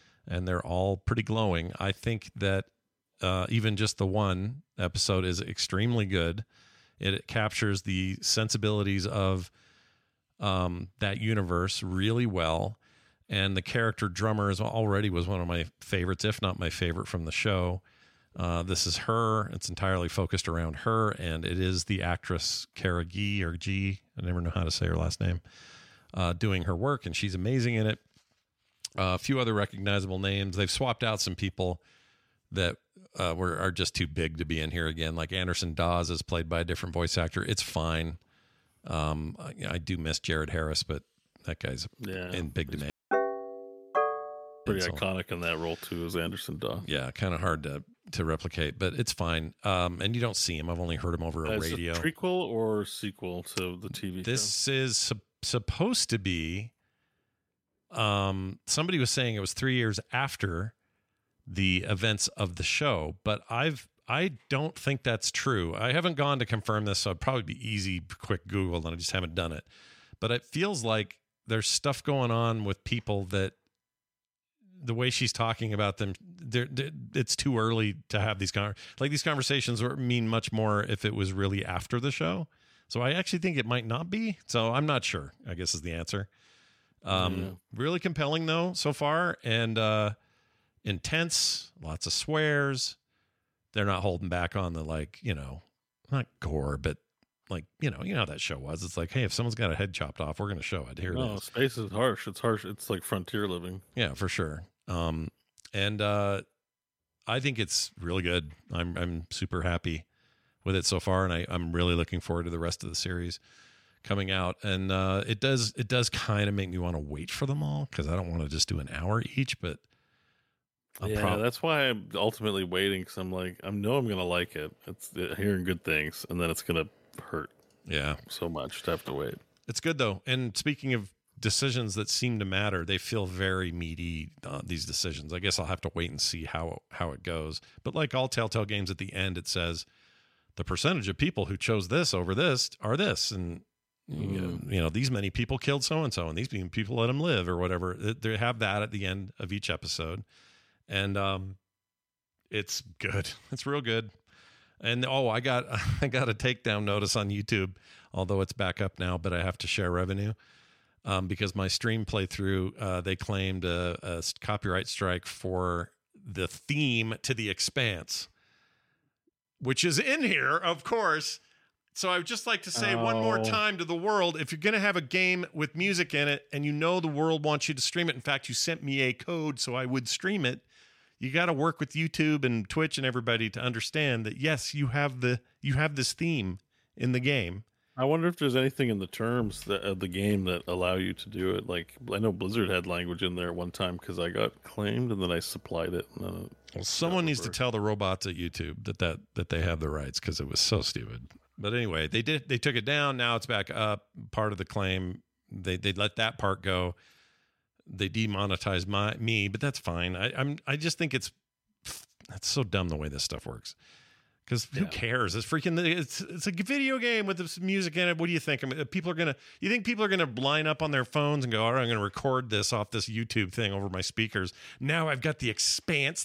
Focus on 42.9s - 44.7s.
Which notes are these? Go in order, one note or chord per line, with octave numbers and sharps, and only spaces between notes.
C#4 G4 B4 E5
A4 D5 F#5 C#6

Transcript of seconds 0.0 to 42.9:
and they're all pretty glowing. I think that uh, even just the one episode is extremely good. It captures the sensibilities of um, that universe really well, and the character drummer is already was one of my favorites, if not my favorite from the show. Uh, this is her. It's entirely focused around her, and it is the actress Cara Gee or G. I never know how to say her last name. Uh, doing her work, and she's amazing in it. Uh, a few other recognizable names. They've swapped out some people that uh, were are just too big to be in here again. Like Anderson Dawes is played by a different voice actor. It's fine. Um, I, I do miss Jared Harris, but that guy's Yeah, in big he's demand.